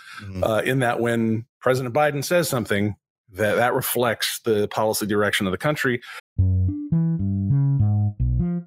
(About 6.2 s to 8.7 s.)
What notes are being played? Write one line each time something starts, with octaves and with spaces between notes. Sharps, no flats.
F#2
D4
E3
G2
C#3
G#2
B1
F3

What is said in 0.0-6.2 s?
mm-hmm. uh, in that when President Biden says something, that that reflects the policy direction of the country,